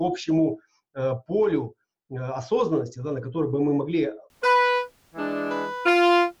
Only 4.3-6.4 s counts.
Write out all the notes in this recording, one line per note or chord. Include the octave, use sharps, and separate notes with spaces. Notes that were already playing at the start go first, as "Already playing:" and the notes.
B4
E3 G#3 D4
B4
F4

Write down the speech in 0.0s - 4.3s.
общему э, полю э, осознанности, да, на который бы мы могли